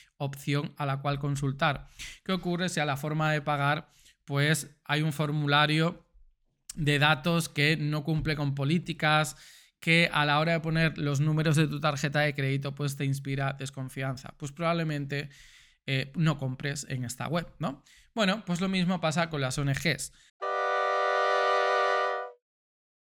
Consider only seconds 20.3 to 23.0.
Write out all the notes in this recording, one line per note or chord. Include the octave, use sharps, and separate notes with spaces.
G4 B4 D5 D#5 F5 F#5